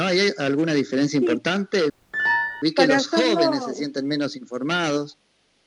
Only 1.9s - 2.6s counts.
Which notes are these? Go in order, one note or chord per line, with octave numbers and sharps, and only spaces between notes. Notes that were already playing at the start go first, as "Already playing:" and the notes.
A6
F#6
A#5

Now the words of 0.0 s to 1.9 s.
¿Hay alguna diferencia importante?